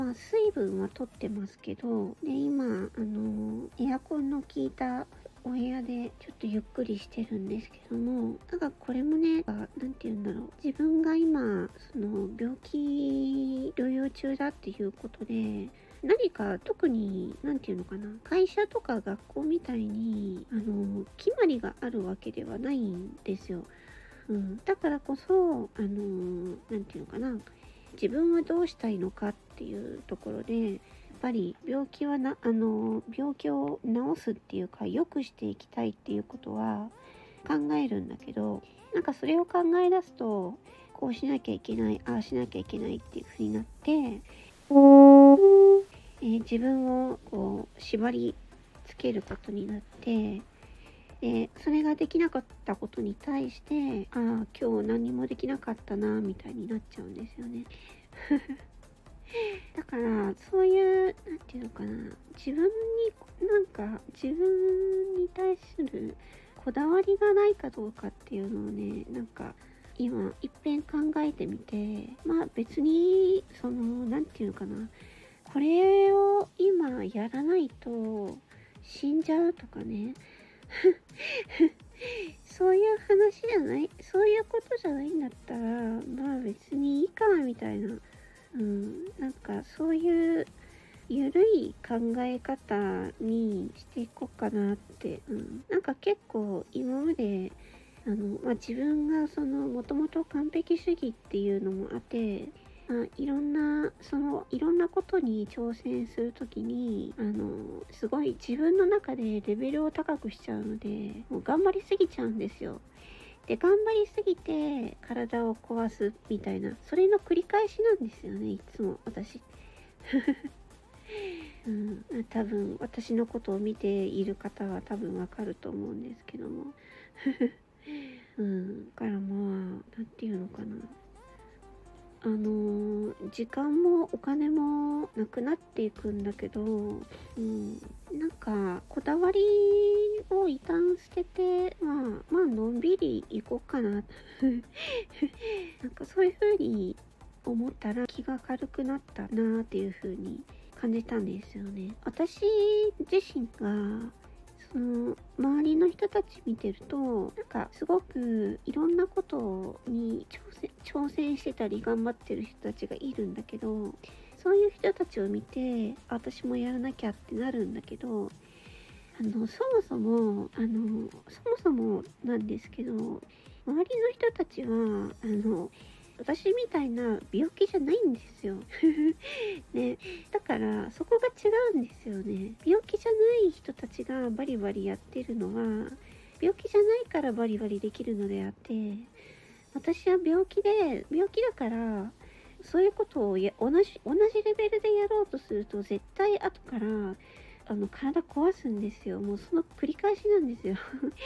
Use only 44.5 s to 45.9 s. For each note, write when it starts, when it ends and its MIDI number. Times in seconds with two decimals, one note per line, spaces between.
44.72 45.33 61
45.38 45.75 67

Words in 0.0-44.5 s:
まあ水分はとってますけど、で今、あのエアコンの効いたお部屋でちょっとゆっくりしてるんですけども、なんかこれもね、何て言うんだろう。自分が今、その病気療養中だっていうことで、何か特に、何て言うのかな、会社とか学校みたいに、あの、決まりがあるわけではないんですよ。うん。だからこそ、あの、何て言うのかな、自分はどうしたいのかっていうところで、やっぱり病気はな、あの、病気を治すっていうか、良くしていきたいっていうことは考えるんだけど、なんかそれを考え出すと、こうしなきゃいけない、ああしなきゃいけないっていう風になって、